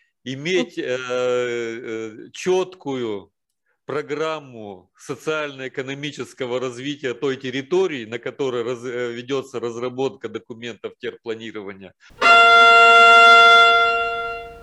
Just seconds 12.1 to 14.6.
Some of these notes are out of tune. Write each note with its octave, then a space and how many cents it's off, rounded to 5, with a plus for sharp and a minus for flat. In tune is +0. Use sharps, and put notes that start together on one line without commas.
A#4 +0 F5 -20